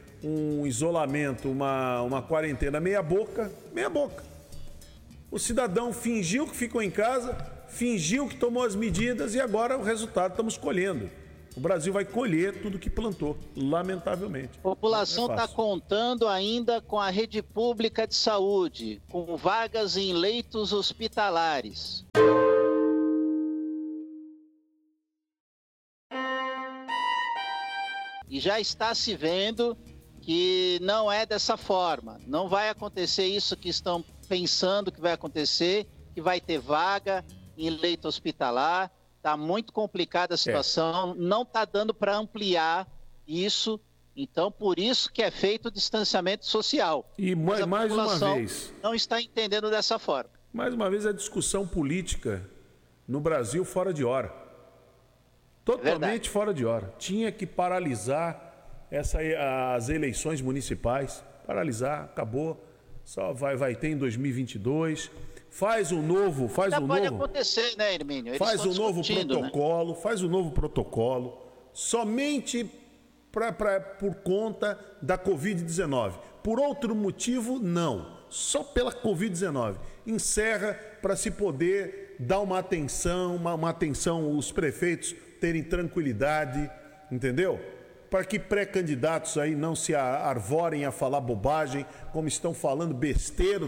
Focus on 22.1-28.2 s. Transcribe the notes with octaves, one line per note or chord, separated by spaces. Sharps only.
D#4 A4 C5
C4
A#5 B5
G5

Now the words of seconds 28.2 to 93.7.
E já está se vendo que não é dessa forma. Não vai acontecer isso que estão pensando que vai acontecer que vai ter vaga em leito hospitalar. Está muito complicada a é. situação, é. não está dando para ampliar isso. Então, por isso que é feito o distanciamento social. E mais, mais uma vez. Não está entendendo dessa forma. Mais uma vez, a discussão política no Brasil fora de hora. Totalmente é fora de hora. Tinha que paralisar essa, as eleições municipais. Paralisar, acabou. Só vai, vai ter em 2022 faz um novo, faz Ainda um pode novo. acontecer, né, Hermínio? Eles faz um novo né? protocolo, né? faz um novo protocolo, somente pra, pra, por conta da Covid-19. Por outro motivo, não. Só pela Covid-19. Encerra para se poder dar uma atenção, uma, uma atenção, os prefeitos terem tranquilidade, entendeu? Para que pré-candidatos aí não se arvorem a falar bobagem, como estão falando besteira o